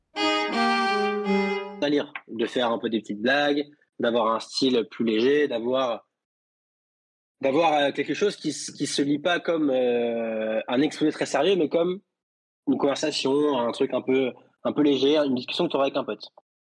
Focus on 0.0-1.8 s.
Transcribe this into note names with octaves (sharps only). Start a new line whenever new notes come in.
D#4 G#4
A#3 G4
G#3
G3 G#4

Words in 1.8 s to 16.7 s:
à lire, de faire un peu des petites blagues, d'avoir un style plus léger, d'avoir d'avoir euh, quelque chose qui qui se lit pas comme euh, un exposé très sérieux, mais comme une conversation, un truc un peu un peu léger, une discussion que tu auras avec un pote.